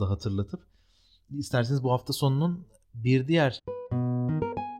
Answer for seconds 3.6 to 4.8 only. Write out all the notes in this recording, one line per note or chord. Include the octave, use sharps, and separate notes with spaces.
B4
B2
D#3
A#4
G#5